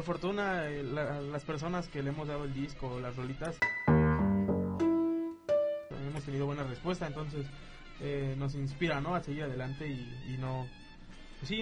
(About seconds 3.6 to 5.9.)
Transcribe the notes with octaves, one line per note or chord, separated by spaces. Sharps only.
B6
D#2
G2
F#1
E4
D5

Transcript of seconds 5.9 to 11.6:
hemos tenido buena respuesta, entonces eh, nos inspira, ¿no? A seguir adelante y, y no... sí,